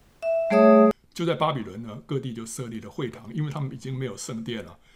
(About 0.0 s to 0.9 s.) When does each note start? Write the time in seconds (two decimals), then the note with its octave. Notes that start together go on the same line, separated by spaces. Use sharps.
0.22 E5
0.50 G3 A3 G#4 C#5 E5 D#6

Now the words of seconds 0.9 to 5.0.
就在巴比伦呢各地就设立了会堂，因为他们已经没有圣殿了，